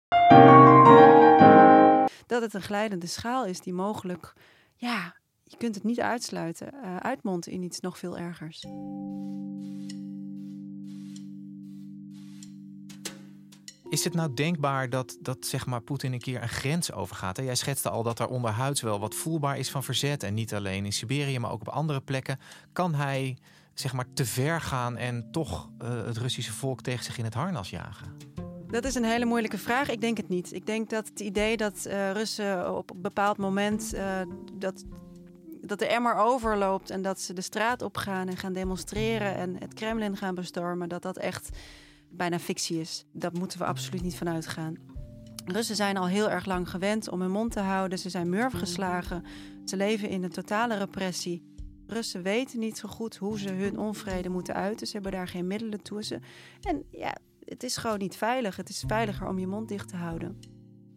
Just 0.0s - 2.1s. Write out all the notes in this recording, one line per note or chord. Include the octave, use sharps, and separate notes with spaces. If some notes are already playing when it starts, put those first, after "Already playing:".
F5
C3 D#3 A#3 C#4 G5
C#6
C6
D#3 A#3 C#4 A#5
G5
G#5
G5
D#3 G#3 C4 G5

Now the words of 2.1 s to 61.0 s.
Dat het een glijdende schaal is die mogelijk, ja, je kunt het niet uitsluiten, uitmondt in iets nog veel ergers. Is het nou denkbaar dat, dat zeg maar, Poetin een keer een grens overgaat? Jij schetste al dat er onderhuids wel wat voelbaar is van verzet. En niet alleen in Siberië, maar ook op andere plekken. Kan hij zeg maar, te ver gaan en toch uh, het Russische volk tegen zich in het harnas jagen? Dat is een hele moeilijke vraag. Ik denk het niet. Ik denk dat het idee dat uh, Russen op een bepaald moment uh, dat, dat de emmer overloopt en dat ze de straat opgaan en gaan demonstreren en het Kremlin gaan bestormen, dat dat echt bijna fictie is. Dat moeten we absoluut niet van uitgaan. Russen zijn al heel erg lang gewend om hun mond te houden. Ze zijn murf geslagen. Ze leven in een totale repressie. Russen weten niet zo goed hoe ze hun onvrede moeten uiten. Ze hebben daar geen middelen toe. Ze... En ja, het is gewoon niet veilig. Het is veiliger om je mond dicht te houden.